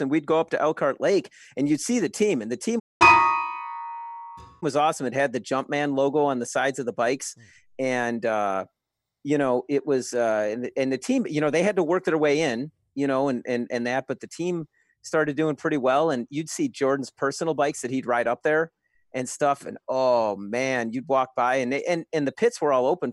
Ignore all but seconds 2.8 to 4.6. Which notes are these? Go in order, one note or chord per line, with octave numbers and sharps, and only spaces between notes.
A#5 B5 C#6 D#6 D#7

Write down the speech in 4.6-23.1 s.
was awesome. It had the Jumpman logo on the sides of the bikes, and uh, you know it was uh, and, and the team, you know, they had to work their way in, you know, and and and that, but the team started doing pretty well. And you'd see Jordan's personal bikes that he'd ride up there and stuff. And oh man, you'd walk by and they, and and the pits were all open